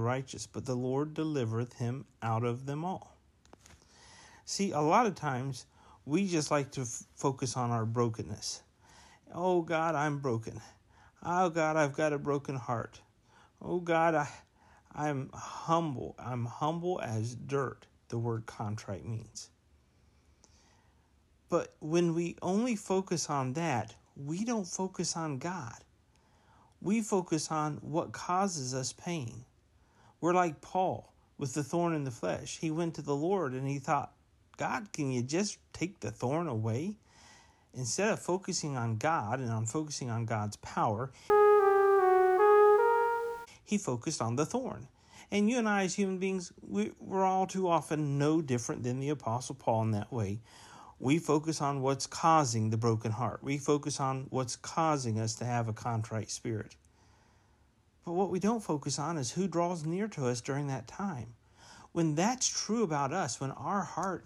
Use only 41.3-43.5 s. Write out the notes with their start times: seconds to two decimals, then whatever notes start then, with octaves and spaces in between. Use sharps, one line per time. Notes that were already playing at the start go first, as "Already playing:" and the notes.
Already playing: G#4
41.60 G4
41.99 F#4
42.39 G#4
42.78 A#4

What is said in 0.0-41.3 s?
righteous, but the Lord delivereth him out of them all. See, a lot of times we just like to f- focus on our brokenness. Oh God, I'm broken. Oh God, I've got a broken heart. Oh God, I, I'm humble. I'm humble as dirt, the word contrite means. But when we only focus on that, we don't focus on God. We focus on what causes us pain. We're like Paul with the thorn in the flesh. He went to the Lord and he thought, God, can you just take the thorn away? Instead of focusing on God and on focusing on God's power,